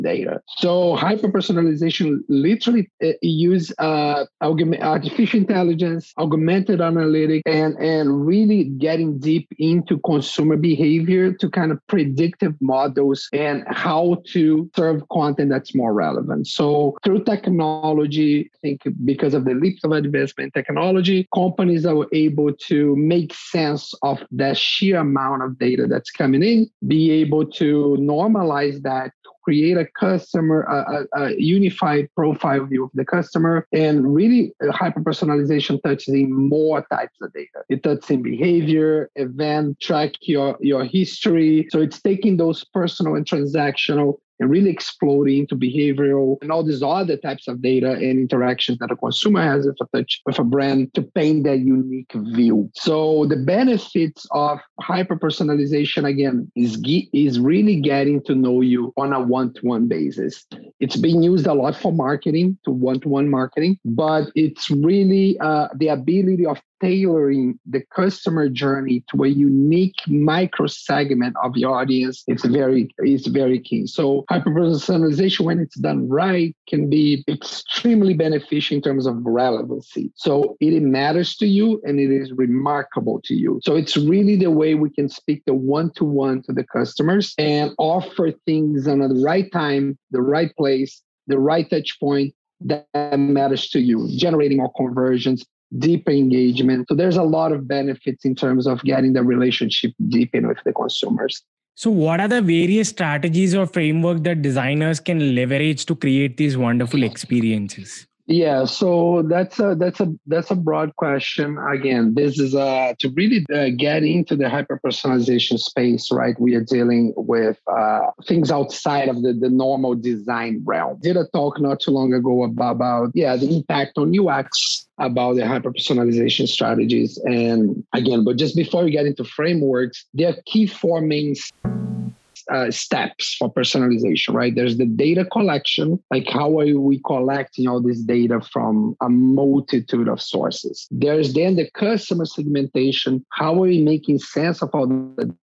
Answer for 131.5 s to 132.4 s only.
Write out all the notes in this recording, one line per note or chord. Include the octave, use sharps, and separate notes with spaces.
B2 F#3 G#3 A3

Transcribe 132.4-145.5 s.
uh, steps for personalization, right? There's the data collection, like how are we collecting all this data from a multitude of sources. There's then the customer segmentation, how are we making sense of all the